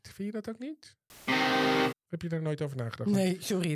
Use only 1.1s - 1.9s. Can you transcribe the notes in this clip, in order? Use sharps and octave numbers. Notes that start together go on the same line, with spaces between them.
C3 D#3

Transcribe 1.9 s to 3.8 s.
Heb je daar nooit over nagedacht? Nee, sorry.